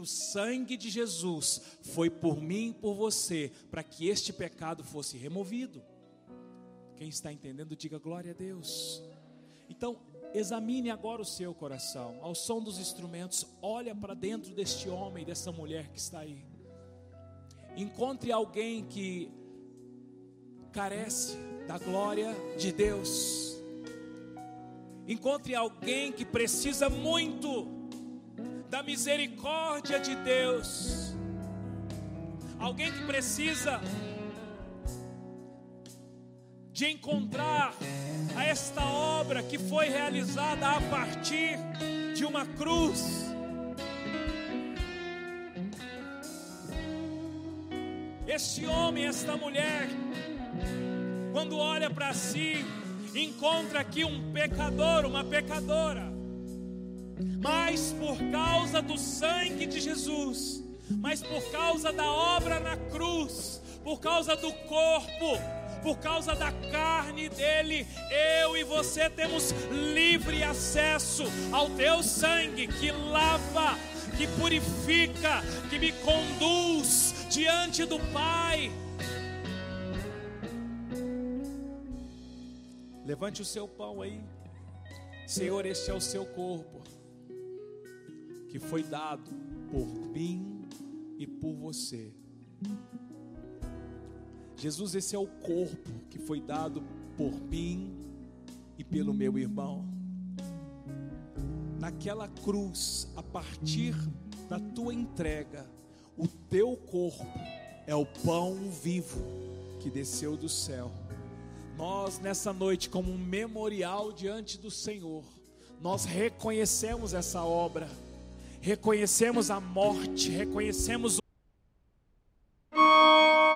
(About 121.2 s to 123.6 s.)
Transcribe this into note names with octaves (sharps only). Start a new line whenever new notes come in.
D#4 C#6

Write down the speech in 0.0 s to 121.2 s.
o sangue de Jesus foi por mim e por você, para que este pecado fosse removido. Quem está entendendo, diga glória a Deus. Então, examine agora o seu coração, ao som dos instrumentos, olha para dentro deste homem, dessa mulher que está aí. Encontre alguém que carece da glória de Deus. Encontre alguém que precisa muito da misericórdia de Deus. Alguém que precisa de encontrar a esta obra que foi realizada a partir de uma cruz. Este homem, esta mulher, quando olha para si, encontra aqui um pecador, uma pecadora, mas por causa do sangue de Jesus, mas por causa da obra na cruz, por causa do corpo, por causa da carne dele, eu e você temos livre acesso ao teu sangue que lava, que purifica, que me conduz diante do Pai. Levante o seu pão aí, Senhor. Este é o seu corpo que foi dado por mim e por você. Jesus, esse é o corpo que foi dado por mim e pelo meu irmão. Naquela cruz, a partir da tua entrega, o teu corpo é o pão vivo que desceu do céu. Nós, nessa noite, como um memorial diante do Senhor, nós reconhecemos essa obra, reconhecemos a morte, reconhecemos